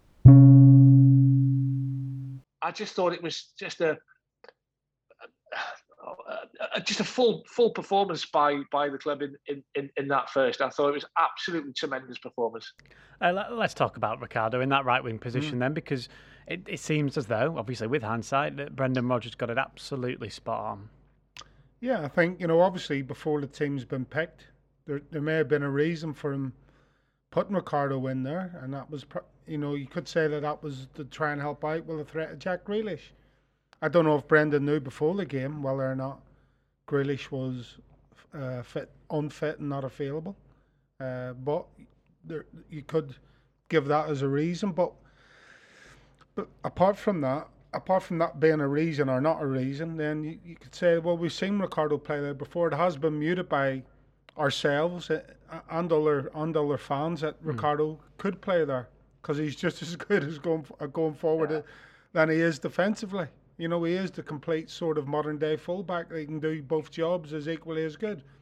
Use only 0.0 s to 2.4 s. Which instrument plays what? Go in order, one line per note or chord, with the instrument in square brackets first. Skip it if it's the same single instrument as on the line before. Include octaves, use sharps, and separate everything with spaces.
[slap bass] C3 C#4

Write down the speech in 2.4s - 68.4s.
I just thought it was just a, a, a just a full full performance by by the club in, in, in, that first. I thought it was absolutely tremendous performance. Uh, let, us talk about Ricardo in that right wing position mm. then, because it, it seems as though, obviously with hindsight, that Brendan Rodgers got it absolutely spot on. Yeah, I think you know, obviously before the team's been picked, there there may have been a reason for him putting Ricardo in there, and that was, you know, you could say that that was to try and help out with the threat of Jack Grealish. I don't know if Brendan knew before the game whether or not Grealish was uh, fit, unfit, and not available, uh, but there, you could give that as a reason. But but apart from that, apart from that being a reason or not a reason, then you, you could say, well, we've seen Ricardo play there before. It has been muted by ourselves uh, and other and other fans that mm. Ricardo could play there because he's just as good as going going forward yeah. than he is defensively. You know, he is the complete sort of modern day fullback. He can do both jobs as equally as good.